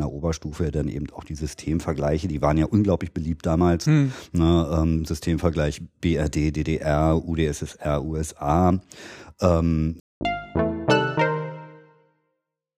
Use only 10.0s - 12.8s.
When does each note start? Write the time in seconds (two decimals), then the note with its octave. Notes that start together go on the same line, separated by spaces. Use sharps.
10.21 G#1 F5
10.55 E2 E3 A3
10.88 C3 D#3 G3 A4 E6 F#6
11.17 D#3 A#4 C5